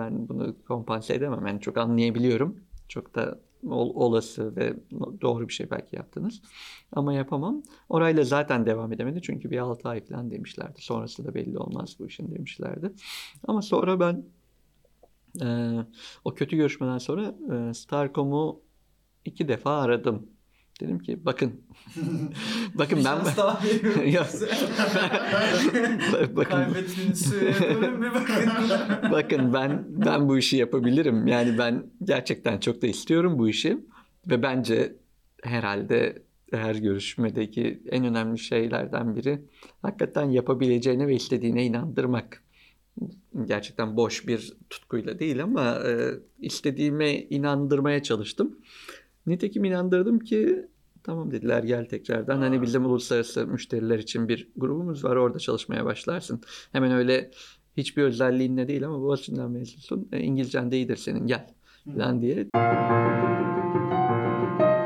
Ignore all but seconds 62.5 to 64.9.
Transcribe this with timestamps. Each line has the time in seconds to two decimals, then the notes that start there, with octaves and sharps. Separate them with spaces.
62.54 A#2 F5
62.72 F3
62.89 A#2
63.05 F3
63.22 F3
63.40 F3
63.57 F3
63.75 F3
63.91 F3 F#5
64.08 A#2
64.25 F3
64.42 F3
64.59 F3 D#5